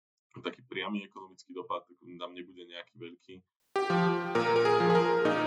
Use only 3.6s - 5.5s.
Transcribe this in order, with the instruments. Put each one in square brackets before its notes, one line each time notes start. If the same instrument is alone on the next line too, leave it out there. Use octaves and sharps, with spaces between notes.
[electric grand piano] G4
F3
A#2 A#4
A#4
G#4
F3
G#4
A#4
A#2 D#4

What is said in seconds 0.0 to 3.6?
taký priamy ekonomický dopad nám nebude nejaký veľký,